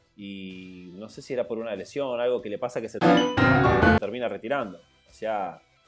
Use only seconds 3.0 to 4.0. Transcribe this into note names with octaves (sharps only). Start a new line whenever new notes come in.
E3 F3 B3 C#4 D4 F4
B4 F#7
G#1 F#2 B2 C4 F6 A#6
C#2 F#4
D1 A1 G3 F#4 C#6
F#1 A3 F4 F#6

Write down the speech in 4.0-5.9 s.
termina retirando. O sea,